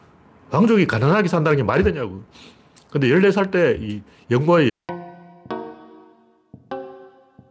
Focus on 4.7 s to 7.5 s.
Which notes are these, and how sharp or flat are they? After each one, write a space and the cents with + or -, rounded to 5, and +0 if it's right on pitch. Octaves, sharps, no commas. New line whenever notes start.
F3 +0 F#5 +20 A#5 +45
A#3 -25 D#4 +35 F#4 +15
C4 +25 G4 -40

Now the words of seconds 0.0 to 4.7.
왕족이 가난하게 산다는 게 말이 되냐고. 근데 14살 때이 영모에